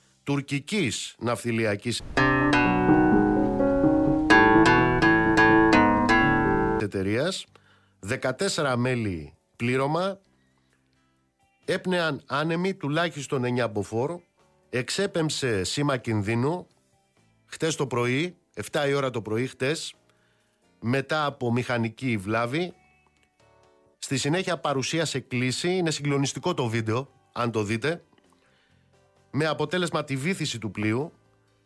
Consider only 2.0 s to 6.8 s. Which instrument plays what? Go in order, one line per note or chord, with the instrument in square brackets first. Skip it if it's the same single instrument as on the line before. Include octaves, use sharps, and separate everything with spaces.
[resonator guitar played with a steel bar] C3 [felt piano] D4
[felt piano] D4
[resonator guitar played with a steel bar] B2
[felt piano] F#3
D#3
G#3
C#4
C#4
D#3
D#3
[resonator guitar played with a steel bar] A2 [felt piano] G3
[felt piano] E3
[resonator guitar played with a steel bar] B2
[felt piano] E3
[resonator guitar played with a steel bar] A2 [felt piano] E3
[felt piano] E3
[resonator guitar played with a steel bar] A2
[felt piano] E3
[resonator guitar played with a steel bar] G#2 [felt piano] B3
[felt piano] B3
[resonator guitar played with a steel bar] A2
[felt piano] D3
G3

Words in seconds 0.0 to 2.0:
τουρκικής ναυτιλιακής